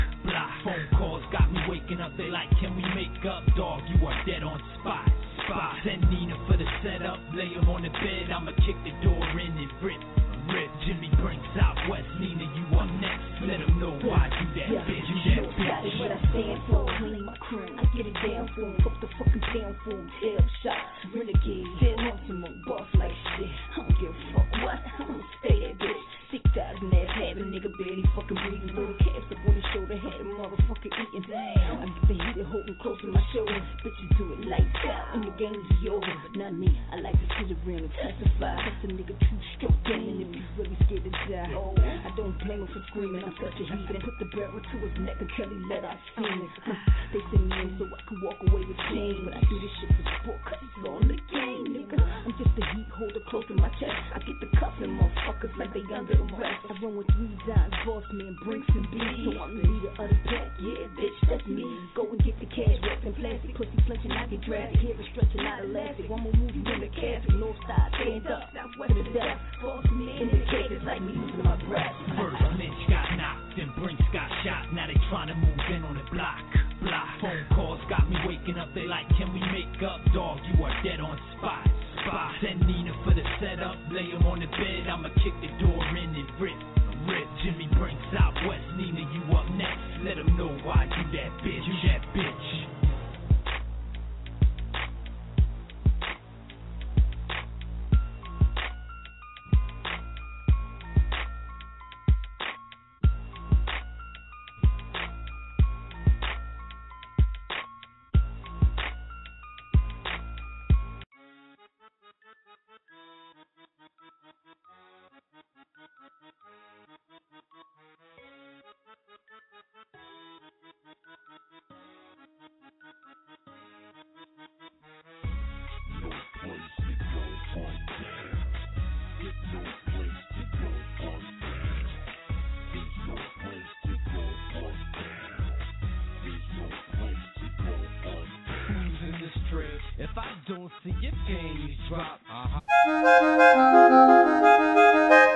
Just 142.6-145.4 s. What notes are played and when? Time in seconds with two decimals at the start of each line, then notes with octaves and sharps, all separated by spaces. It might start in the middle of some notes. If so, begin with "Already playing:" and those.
142.69 F5 G#5
142.86 D#4
143.03 C5 F5 G#5
143.21 D#4
143.38 C5 F5 G#5
143.55 C4
143.72 F4 G#4
143.90 C4
144.07 F4 G#4
144.25 D#4
144.41 G#4 F5 G#5
144.58 D#4
144.75 G#4 F5 G#5
144.93 D#4
145.10 C5 D#5 G#5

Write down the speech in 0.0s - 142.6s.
Block. Phone calls got me waking up. They like, can we make up, dog? You are dead on spot. Spot. Send Nina for the setup. Lay him on the bed. I'ma kick the door in and rip. Rip. Jimmy Brinks Southwest. Nina, you up next. Let him know why you that Yeah, bitch. You that bitch. what I stand for. Clean my crew. I get it down for 'em. Fuck the fucking down for 'em. Hell shot. Renegade. Some more boss like shit. I don't give a fuck what. I'ma stay that bitch. Six thousand ass having nigga barely fucking breathing. Little calves up on his shoulder. Had a motherfucking eating. Damn. I get the heater holding close to my shoulder. Bitches do it lights out. And the game is over. But not me. I like to sit around and testify. That's a nigga two stroke game. And if he's really scared to die. Oh, I don't blame him for screaming. I'm such a heathen. Put the barrel to his neck until he let out. Huh, They send me in so I can walk away with change. But I do this shit for sport, cause it's all the game, nigga. I'm just a heat holder close to my chest. I get the cuffing motherfuckers like they under arrest. I run with three dimes, boss man, Brinks and B. So I'm the leader of the pack. Yeah, bitch, that's me. Go and get the cash, wrapped in plastic. Pussy flinching, I get drafted. Here is stretching out elastic. One more move, you in the casket. North side, stand up. Southwest to death. Boss me in the cages like me losing my breath. First Lynch got knocked, then Brinks got shot. Now they trying to move in on the block. Block. Phone calls got me waking up. They like, can we make up, dog? You are dead on spot. Spot. Send Nina for the setup. Lay him on the bed. I'ma kick the door in and rip. Rip. Jimmy Brinks Southwest. Nina, you up next. Let him know why you that bitch. You that bitch. I don't see your panties drop, uh-huh.